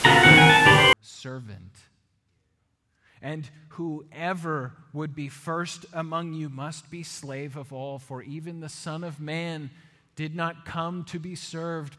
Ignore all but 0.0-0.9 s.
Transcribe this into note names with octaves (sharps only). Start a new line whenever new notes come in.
B3 F4 F#4 A4 A#5
D#3 C4 F#5
A#4 G#5
A5
D3 G4 B4
C5 B5 C6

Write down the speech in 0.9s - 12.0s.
servant. And whoever would be first among you must be slave of all, for even the Son of Man did not come to be served,